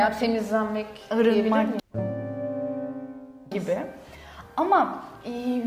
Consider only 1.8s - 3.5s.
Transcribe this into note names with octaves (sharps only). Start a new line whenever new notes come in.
A2 C#3 F#3 C4 D5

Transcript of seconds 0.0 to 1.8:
Veya temizlenmek arınmak